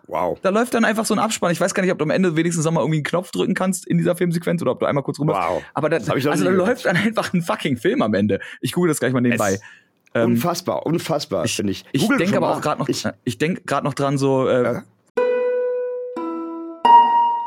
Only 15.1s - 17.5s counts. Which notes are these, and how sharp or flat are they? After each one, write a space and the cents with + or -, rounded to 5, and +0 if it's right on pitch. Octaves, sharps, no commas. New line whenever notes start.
B4 +5
E4 +5
A#5 +20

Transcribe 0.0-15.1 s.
Wow. Da läuft dann einfach so ein Abspann. Ich weiß gar nicht, ob du am Ende wenigstens noch mal irgendwie einen Knopf drücken kannst in dieser Filmsequenz oder ob du einmal kurz rüber. Wow. Aber da, also da läuft dann einfach ein fucking Film am Ende. Ich google das gleich mal nebenbei. Es ähm, unfassbar, unfassbar, finde ich. Ich denke aber auch gerade noch, ich, ich denke gerade noch dran so, äh, ja.